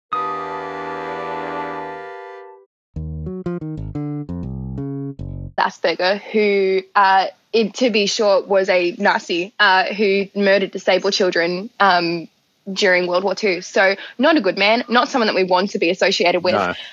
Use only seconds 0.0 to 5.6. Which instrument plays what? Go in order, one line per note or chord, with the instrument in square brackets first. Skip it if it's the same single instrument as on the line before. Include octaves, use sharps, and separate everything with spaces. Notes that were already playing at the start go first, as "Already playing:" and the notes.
[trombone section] E2 D4 [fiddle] G4 B4 [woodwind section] A#4 F5 A5 [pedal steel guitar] D#6
[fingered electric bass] D#2
F#3
F3
D#3
G#1
D3
F2
C2
C#3
F#1